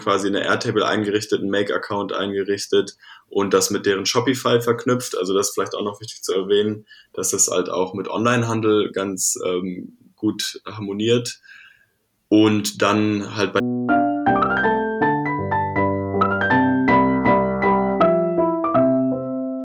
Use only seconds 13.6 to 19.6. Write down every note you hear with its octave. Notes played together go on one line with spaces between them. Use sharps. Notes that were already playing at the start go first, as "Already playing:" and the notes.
Already playing: B2
D4 F5 F6
C2 G5 G6
D6
E6
F6
G6
A3 A5 A6
D3 A5 A6
B5 B6
G2
A5 A6
G2 B5 B6
G3
E6
F6
G6
C3 A5 A6
C2 B5 B6
C2 B5 B6
G3 B5 B6
F3 E5 E6
E4
D6
C3 E5 E6
C4